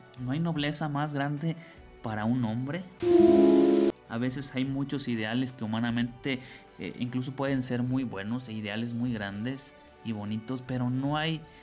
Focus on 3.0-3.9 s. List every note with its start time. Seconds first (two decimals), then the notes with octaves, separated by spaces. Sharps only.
3.02 F4
3.11 E4
3.20 G#3
3.28 C#4
3.37 A4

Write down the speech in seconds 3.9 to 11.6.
A veces hay muchos ideales que humanamente eh, incluso pueden ser muy buenos e ideales muy grandes y bonitos, pero no hay